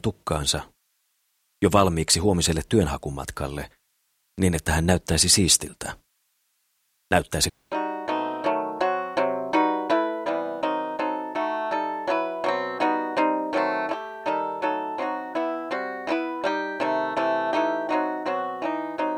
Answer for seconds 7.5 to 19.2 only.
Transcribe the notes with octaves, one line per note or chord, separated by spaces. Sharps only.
G3 D#4 F#4
B2 A3 C4 D#4
D#3 F#3 A3
F#3 C4 F#4
C3 F#3 C4
G3 D#4 F#4 B4
A3 E4 B4
C3 E3 G3 B3
D#3 F#3 C4 D#4
F#3 C4 D#4 A4
A3 D#4 F#4
G3 D#4 A4
F#3 A3 E4 B4
B2 F#3 C4
G3 B3 D#4 F#4
G3 C4 D#4
D#3 F#3 A3 C4
A3 E4 G4
D#3 G3 D#4 A4
F#3 A3 D#4 A4
F#3 C4 D#4 F#4
E3 B3 E4
G3 C4 F#4
E3 B3 E4 B4
G3 D#4 G4
C3 D#3 A3
C3 E3 A3
E3 A3 D#4 G4
F#3 C4 D#4 F#4
B2 F#3 C4 F#4
E3 A3 D#4
F#3 C4 D#4 G4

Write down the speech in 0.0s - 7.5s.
tukkaansa jo valmiiksi huomiselle työnhakumatkalle, niin että hän näyttäisi siistiltä. Näyttäisi